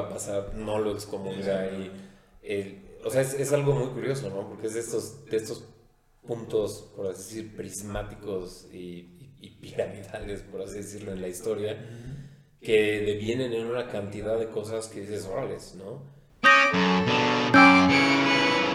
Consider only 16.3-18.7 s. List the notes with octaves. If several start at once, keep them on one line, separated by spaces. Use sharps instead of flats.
C#4 D6 D#6 G6 A#6
F#2 A4
B2 D4
F#2 C#4 G5 C6 D6 E6 G6
C#3 E3 C#7 D7
B4 C#7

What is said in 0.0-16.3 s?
a pasar, no lo excomulga. Y el, o sea, es, es, algo muy curioso, ¿no? Porque es de estos, de estos puntos, por así decir, prismáticos y, y, piramidales, por así decirlo, en la historia, que devienen en una cantidad de cosas que dices, orales, ¿no?